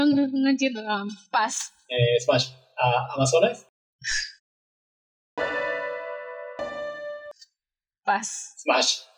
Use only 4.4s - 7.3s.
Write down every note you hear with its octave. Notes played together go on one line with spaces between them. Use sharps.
B4 C#5 D5 E5 F#6 A6
D5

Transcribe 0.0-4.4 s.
no, entiendo. Um, paz. Eh, Smash. ¿Amazonas?